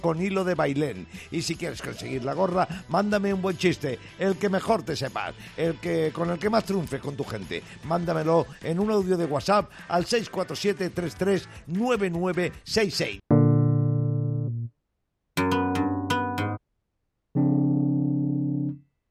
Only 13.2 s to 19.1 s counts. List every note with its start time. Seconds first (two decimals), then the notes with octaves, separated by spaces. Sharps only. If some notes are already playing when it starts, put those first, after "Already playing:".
13.31 A#2 D3
15.37 F#2
15.51 B3
15.75 G2
16.10 B3
16.38 G#2
17.35 C#3 F3 C4 D4